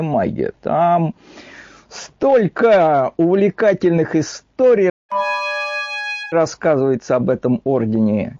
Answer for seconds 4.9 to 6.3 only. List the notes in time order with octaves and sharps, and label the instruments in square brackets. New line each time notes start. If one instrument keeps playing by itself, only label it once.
[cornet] D5 [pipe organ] G#5 [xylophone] B5